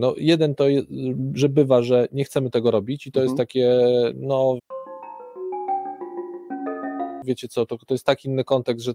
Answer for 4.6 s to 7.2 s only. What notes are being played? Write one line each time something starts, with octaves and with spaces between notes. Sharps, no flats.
C5 C6
D#4
D#4 A#5
B4
F#4
D4 G#5
D4 G5
D4
F4
F4
F4
C#4
A4 D#5
C#4 E5
F4 F5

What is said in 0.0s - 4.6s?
No, jeden to, jest, że bywa, że nie chcemy tego robić i to mhm. jest takie, no